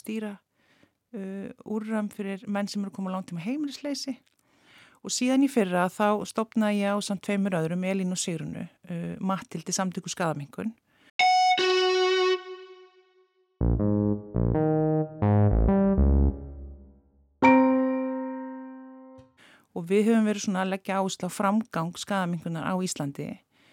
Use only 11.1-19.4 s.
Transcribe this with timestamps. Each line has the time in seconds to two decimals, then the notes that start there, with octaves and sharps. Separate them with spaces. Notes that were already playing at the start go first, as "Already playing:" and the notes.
11.21 F#5
11.59 F#4
13.61 A#1
13.79 G#2
14.35 A#1
14.54 D#3
15.22 G#2
15.51 A1
15.68 G3
15.97 C#2
17.42 C4 A#5 D7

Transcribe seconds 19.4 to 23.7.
og við höfum verið svona að leggja áherslu á framgang skadamingunar á Íslandi